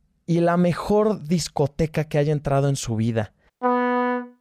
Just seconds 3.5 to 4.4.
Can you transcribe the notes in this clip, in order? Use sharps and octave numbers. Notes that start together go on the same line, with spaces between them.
B3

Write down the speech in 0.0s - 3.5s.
y la mejor discoteca que haya entrado en su vida.